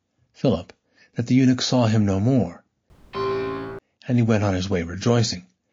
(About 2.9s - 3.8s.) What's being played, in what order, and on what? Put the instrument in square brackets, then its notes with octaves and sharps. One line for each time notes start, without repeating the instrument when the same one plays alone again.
[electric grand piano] A1 C3 [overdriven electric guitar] C#4 C6 [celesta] G4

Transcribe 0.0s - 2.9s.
Philip, that the eunuch saw him no more,